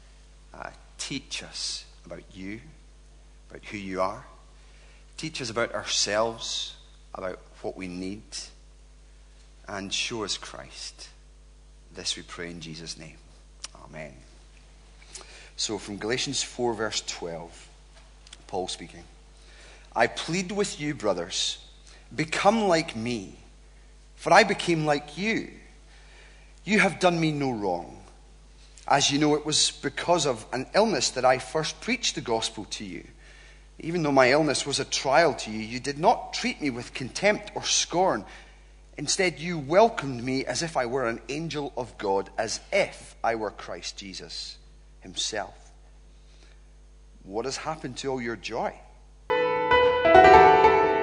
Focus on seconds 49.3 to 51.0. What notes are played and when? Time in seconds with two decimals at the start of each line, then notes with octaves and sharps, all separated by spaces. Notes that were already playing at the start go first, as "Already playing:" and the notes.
Already playing: A4 B4
49.71 B4
50.05 E4
50.15 F#4
50.24 G4
50.33 A4
50.64 A4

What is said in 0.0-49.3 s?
Uh, teach us about you, about who you are. Teach us about ourselves, about what we need, and show us Christ. This we pray in Jesus' name. Amen. So, from Galatians 4, verse 12, Paul speaking I plead with you, brothers, become like me, for I became like you. You have done me no wrong. As you know, it was because of an illness that I first preached the gospel to you. Even though my illness was a trial to you, you did not treat me with contempt or scorn. Instead, you welcomed me as if I were an angel of God, as if I were Christ Jesus himself. What has happened to all your joy?